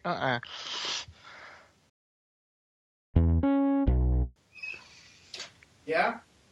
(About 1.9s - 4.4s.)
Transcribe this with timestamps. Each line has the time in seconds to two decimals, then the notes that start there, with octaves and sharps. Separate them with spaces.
3.16 E2
3.43 C#4
3.87 B1